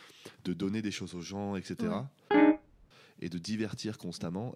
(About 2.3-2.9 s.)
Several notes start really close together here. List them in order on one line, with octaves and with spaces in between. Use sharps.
G#4 D4 D#4